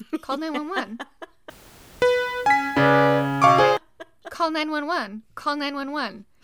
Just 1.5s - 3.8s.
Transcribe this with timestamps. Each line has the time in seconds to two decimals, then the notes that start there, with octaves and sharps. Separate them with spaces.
2.02 B4
2.46 C#4 G#5 B6
2.76 C#3 B4 D5
3.42 B2 F5 C#6 D6
3.58 A#2 G#4 C5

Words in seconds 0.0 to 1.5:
Call 911.